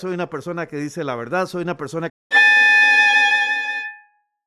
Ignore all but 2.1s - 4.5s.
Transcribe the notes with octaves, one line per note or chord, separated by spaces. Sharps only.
G#5 A6